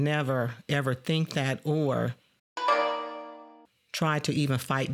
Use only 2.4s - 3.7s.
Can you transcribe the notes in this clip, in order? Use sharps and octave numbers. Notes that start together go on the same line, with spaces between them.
B4
D#3 A#3 D5